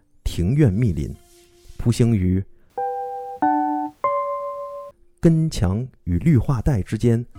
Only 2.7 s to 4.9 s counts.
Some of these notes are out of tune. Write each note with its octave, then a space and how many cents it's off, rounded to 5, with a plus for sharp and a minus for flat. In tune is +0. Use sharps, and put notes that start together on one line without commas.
B4 +0 G5 +15
D4 +25 F#5 +25 A5 +0
C#5 +45 C6 +0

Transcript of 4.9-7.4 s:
根墙与绿化带之间，